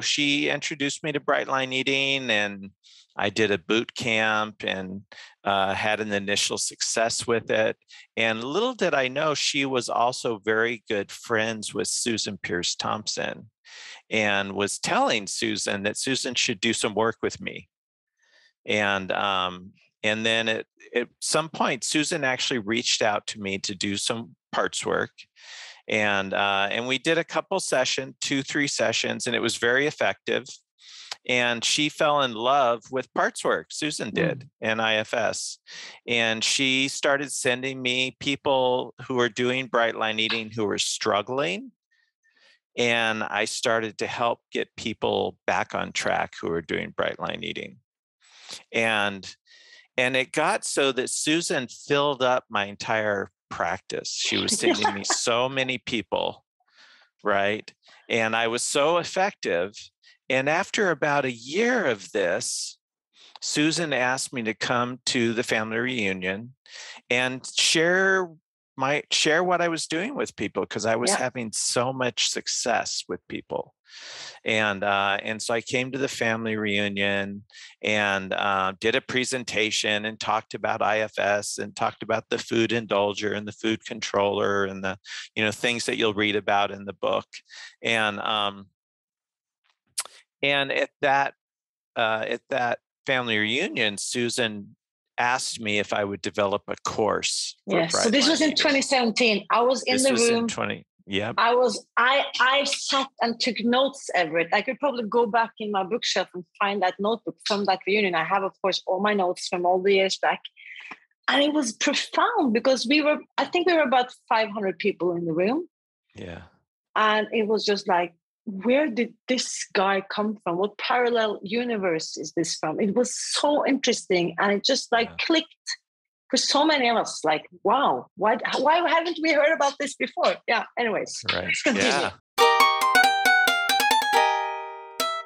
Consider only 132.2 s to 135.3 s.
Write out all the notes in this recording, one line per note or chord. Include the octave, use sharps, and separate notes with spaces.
G4 A#4 D#5 D6
C#6
C6
F#5
G5
F#5
F5
G5
G#5
A5
G#5
G4 A#4 D#5
E5